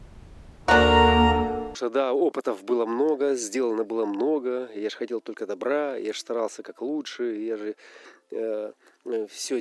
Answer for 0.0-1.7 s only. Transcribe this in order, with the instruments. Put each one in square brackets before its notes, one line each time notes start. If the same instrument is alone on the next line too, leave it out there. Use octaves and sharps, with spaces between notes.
[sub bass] D#2 [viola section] D3 A#3 A4 [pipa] D4 F#4 [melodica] A#4 A#5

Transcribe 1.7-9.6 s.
что, да, опытов было много, сделано было много, я же хотел только добра, я же старался как лучше, я же все